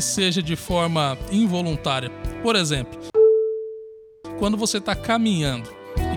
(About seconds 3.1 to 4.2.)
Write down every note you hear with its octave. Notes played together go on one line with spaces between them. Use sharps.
A4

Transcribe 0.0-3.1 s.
seja de forma involuntária. Por exemplo,